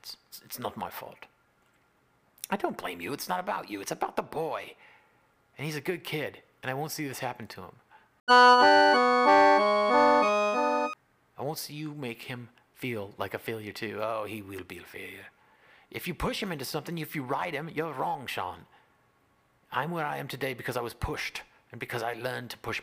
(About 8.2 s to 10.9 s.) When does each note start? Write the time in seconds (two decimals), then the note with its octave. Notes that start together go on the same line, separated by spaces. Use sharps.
8.29 B3 F#6
8.61 D4 G4
8.93 B3 C#6
9.25 D4 G4
9.57 G#3
9.89 B3 D4
10.21 G#3 D#6
10.53 B3 D4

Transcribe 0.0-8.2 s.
It's, it's not my fault. I don't blame you. It's not about you. It's about the boy. And he's a good kid, and I won't see this happen to him.